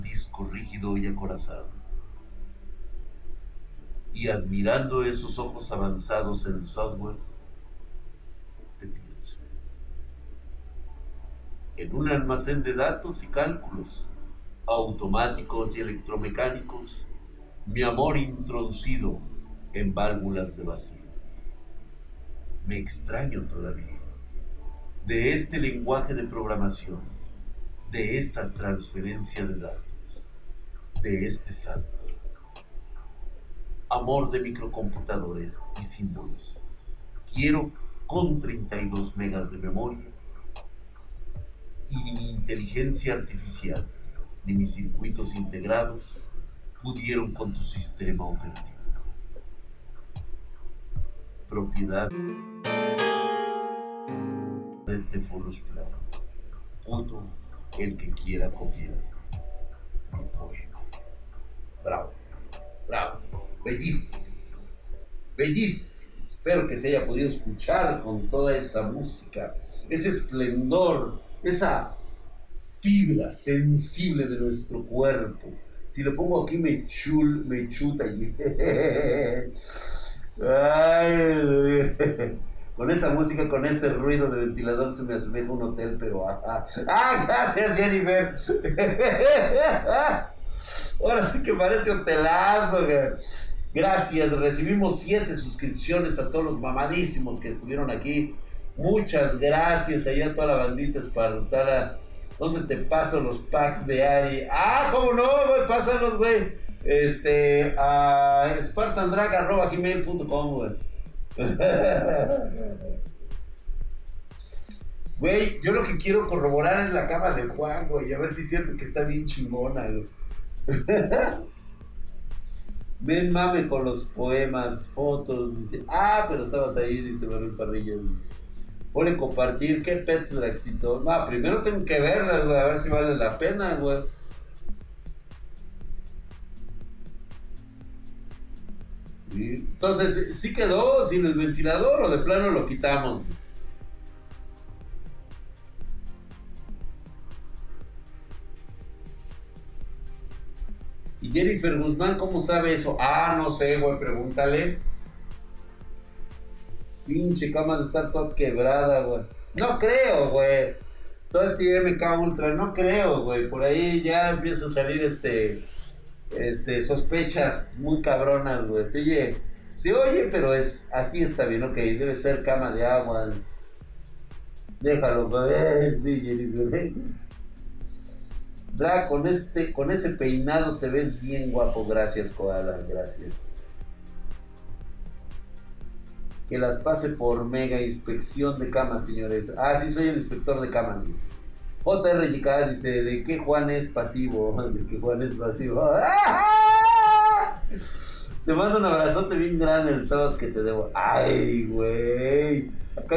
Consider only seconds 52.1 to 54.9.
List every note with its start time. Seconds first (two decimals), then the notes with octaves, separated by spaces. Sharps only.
52.11 F3 F#3
52.29 A3
52.64 A#2 G#3 C4 D#4 A4 D5
52.98 A3 A#3 G4 G#4
54.08 G#2 C3